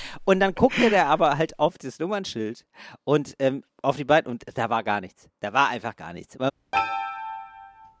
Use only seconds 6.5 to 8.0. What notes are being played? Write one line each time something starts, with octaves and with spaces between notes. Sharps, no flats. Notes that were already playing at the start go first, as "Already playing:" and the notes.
G5 A5 E6 D#7